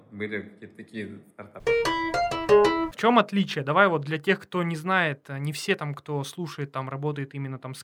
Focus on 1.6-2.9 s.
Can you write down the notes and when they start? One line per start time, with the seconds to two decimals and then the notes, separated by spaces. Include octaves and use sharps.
1.67 A#4
1.85 E4
2.14 F5
2.31 E4
2.49 G#3
2.65 E4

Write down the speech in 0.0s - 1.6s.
Были какие-то такие стартапы.